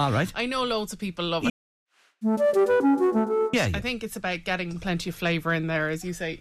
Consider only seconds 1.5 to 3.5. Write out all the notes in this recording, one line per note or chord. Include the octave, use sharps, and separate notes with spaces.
A3
D5
G4
B4
C#4
F#4
A3
A4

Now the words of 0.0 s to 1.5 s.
All right. I know loads of people love it.